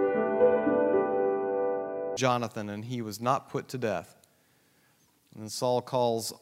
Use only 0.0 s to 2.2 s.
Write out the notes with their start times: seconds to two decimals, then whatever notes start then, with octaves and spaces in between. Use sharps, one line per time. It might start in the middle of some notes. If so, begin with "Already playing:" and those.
Already playing: D4 G4 B4
0.15 A3
0.40 B4
0.66 D4
0.93 G4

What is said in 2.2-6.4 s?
Jonathan, and he was not put to death. And Saul calls